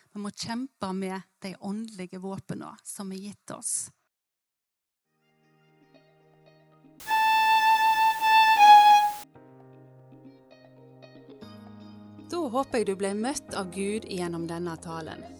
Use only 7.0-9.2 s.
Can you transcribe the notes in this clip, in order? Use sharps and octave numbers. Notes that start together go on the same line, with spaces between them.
A5
A5
G#5